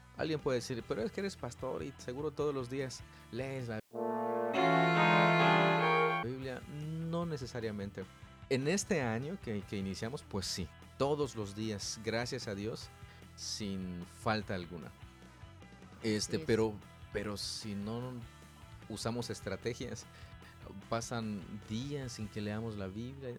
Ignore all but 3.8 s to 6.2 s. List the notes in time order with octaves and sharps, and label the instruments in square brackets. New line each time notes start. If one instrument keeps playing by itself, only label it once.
[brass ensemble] A#2 A3
[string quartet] E3 A3 F4 [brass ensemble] C#4 F#4
[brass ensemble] D3 G#3 [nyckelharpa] D#4
[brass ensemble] C#3 G3 [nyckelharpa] D4 G#4
[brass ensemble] G#4 A#4 [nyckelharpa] C#5 G5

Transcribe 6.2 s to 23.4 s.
Biblia. No necesariamente. En este año que, que iniciamos, pues sí, todos los días, gracias a Dios, sin falta alguna. Este, pero, pero si no usamos estrategias, pasan días sin que leamos la Biblia.